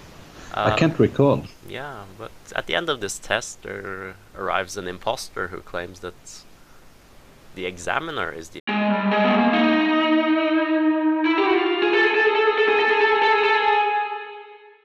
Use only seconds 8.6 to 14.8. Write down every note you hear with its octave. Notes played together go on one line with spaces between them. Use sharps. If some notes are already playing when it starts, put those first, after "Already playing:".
G#3
G3
G#3
B3
A#3
D#4
E4
G4
F#4
F4
G#4
A4
G#4
A4
G#4
A4
G#4
A4
G#4
A4
G#4
A4
G#4
A4
G#4
A4
G#4